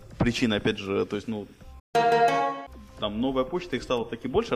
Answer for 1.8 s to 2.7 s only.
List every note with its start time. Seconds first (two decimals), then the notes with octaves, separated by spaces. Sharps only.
1.95 A#3
2.12 A#3
2.28 C#4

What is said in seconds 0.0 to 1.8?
причина, опять же, то есть, ну,